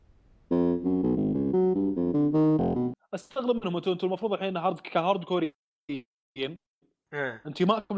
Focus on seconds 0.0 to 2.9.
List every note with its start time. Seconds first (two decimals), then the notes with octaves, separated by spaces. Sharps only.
0.51 F2
0.84 F#2
1.03 B1
1.16 G#1
1.34 C#2
1.53 F#3
1.75 G2
1.96 F2
2.13 D3
2.33 D#3
2.58 F1
2.75 B2